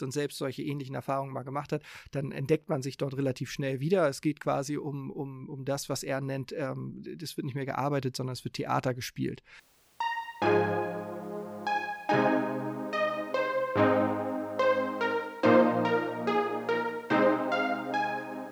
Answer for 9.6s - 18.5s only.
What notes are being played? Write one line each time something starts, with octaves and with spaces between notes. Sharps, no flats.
A#5
G#2 F3 G#3 G#5
G#5
C3 G#3 D#4 G#5
D#5
C5
G#2 G#3 C4 D#4
C5
A#4
A#2 F3 A#3 D#4 C5
A#4
G#4
A#4
C3 G#3 C4 D#4 C5
F5
G#5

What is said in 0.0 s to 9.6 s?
und selbst solche ähnlichen Erfahrungen mal gemacht hat, dann entdeckt man sich dort relativ schnell wieder. Es geht quasi um, um, um das, was er nennt, ähm, das wird nicht mehr gearbeitet, sondern es wird Theater gespielt.